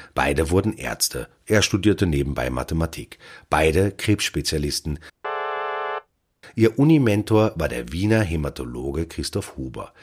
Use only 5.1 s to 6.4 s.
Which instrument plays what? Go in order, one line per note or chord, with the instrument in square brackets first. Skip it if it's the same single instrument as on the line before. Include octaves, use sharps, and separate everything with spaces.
[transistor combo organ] G#4 A4 C5 D5 E5 F#5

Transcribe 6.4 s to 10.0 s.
Ihr Unimentor war der Wiener Hämatologe Christoph Huber.